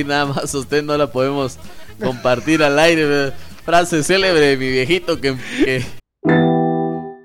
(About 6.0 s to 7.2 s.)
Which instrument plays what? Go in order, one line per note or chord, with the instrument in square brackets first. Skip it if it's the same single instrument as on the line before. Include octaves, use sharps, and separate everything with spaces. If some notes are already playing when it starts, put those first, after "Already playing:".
[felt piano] E3 B3 A6 [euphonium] G4